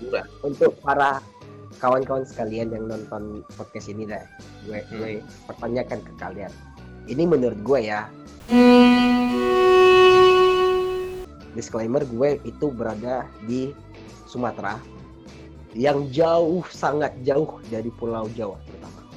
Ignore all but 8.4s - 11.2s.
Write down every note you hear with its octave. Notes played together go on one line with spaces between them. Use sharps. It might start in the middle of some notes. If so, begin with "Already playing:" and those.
B3
F#4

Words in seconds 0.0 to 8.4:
Untuk para kawan-kawan sekalian yang nonton podcast ini deh gue hmm. gue pertanyakan ke kalian. Ini menurut gue ya